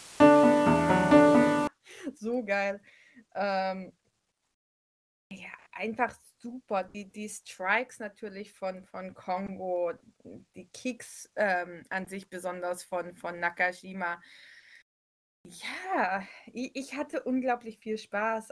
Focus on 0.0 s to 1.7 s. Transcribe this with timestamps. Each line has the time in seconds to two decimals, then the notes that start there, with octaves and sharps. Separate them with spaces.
0.20 D3 D4
0.43 B3
0.66 E2
0.89 F#3
1.11 D3 D4
1.34 B3